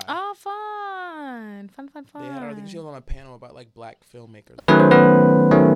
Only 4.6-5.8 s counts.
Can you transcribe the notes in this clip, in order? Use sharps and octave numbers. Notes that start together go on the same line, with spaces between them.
D#3 F#3 A3 C#4 B4
C5
B3 B4
D#3 F#3 A3 C#4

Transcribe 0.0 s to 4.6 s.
Oh, fun, fun, fun, fun. They had her, I think she was on a panel about like black filmmakers.